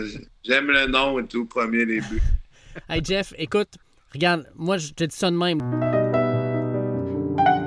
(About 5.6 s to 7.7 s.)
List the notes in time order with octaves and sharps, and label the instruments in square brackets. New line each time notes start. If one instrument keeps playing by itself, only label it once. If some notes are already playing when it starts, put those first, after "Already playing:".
Already playing: [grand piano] B2
D#4
[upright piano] E5
[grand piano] G3 [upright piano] D#5
[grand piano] B3 [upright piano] E5
[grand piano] B2
D#4
G3
F#2
D3
[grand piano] F3 [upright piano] G5
[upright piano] F#5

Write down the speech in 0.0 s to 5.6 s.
J'aime le nom et tout, premier début. Hey Jeff, écoute, regarde, moi je te dis ça de même.